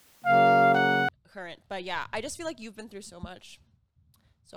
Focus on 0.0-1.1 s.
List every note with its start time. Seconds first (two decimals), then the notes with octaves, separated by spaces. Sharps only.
0.24 C#3 F#3 A#3 F5
0.74 F#5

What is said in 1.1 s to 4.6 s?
current. But yeah, I just feel like you've been through so much. So